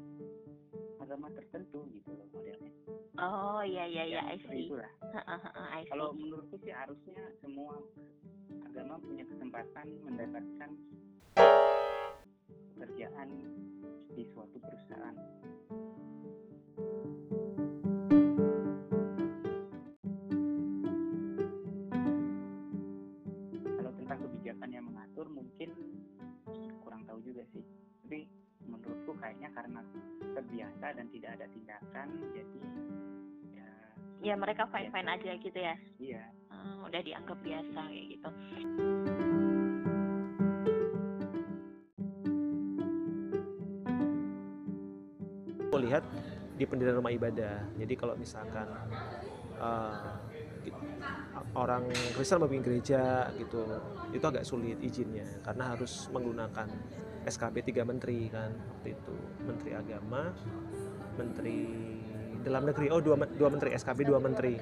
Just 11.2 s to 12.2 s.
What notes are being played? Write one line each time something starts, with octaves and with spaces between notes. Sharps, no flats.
G#4 A#4 C#5 D5 E5 G5